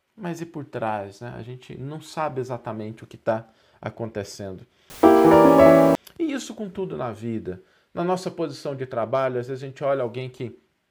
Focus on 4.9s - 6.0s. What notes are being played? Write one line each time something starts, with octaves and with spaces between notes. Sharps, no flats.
A#3 E4 G4
E3
A#4 D5
C#4
C#5 E5
E3